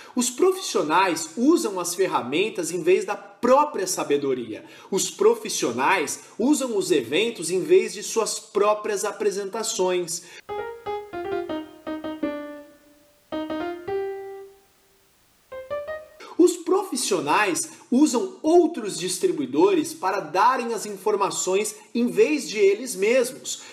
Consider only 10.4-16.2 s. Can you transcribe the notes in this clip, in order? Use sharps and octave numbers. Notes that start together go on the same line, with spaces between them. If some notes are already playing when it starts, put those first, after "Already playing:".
G#4
A#4
G#4
F4
G4
F4
D#4
D#4
D#4
D4
D#4
D#4
F4
G4
C5
D5
D#5